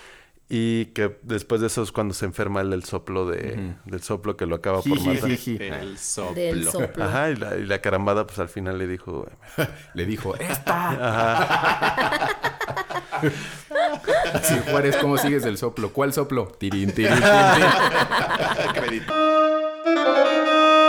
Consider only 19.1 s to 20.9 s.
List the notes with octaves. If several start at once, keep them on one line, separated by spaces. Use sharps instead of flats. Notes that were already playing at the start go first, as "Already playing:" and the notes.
Already playing: D#4
E4
D4
C4
C#4
D#4
D#4